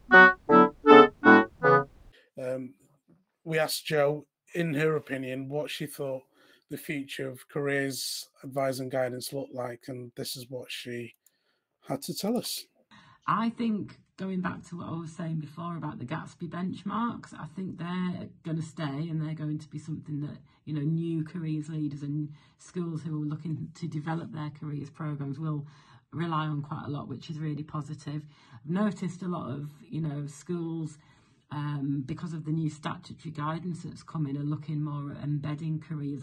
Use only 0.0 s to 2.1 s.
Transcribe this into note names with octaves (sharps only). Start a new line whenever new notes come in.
F#3 B3 F#4
D3 F#3 B3 E4
C#3 G#3 B3 D4 A4
A2 G#3 B3 D4 F#4
C#3 E3 B3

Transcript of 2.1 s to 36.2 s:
Um, we asked Jo, in her opinion, what she thought the future of careers advice and guidance looked like, and this is what she had to tell us. I think going back to what I was saying before about the Gatsby benchmarks, I think they're going to stay and they're going to be something that you know new careers leaders and schools who are looking to develop their careers programs will rely on quite a lot, which is really positive. I've noticed a lot of you know schools. Um, because of the new statutory guidance that's coming, are looking more at embedding careers